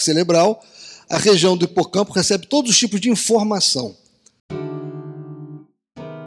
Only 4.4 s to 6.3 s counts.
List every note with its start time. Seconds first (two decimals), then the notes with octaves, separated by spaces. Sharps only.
4.50 D3 D#3 G#3 D4 E4 F#4
5.96 C3 D#3 B3 G#4 A#4